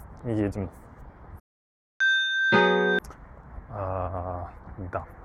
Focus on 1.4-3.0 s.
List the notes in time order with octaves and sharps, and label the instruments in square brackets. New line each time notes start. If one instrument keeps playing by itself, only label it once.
[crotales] G6
[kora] F#3 B3 G#4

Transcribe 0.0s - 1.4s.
и едем.